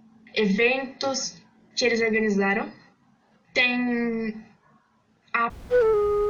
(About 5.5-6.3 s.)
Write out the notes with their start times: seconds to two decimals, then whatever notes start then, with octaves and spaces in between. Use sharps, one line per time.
5.71 B4
5.82 A4
5.94 G#4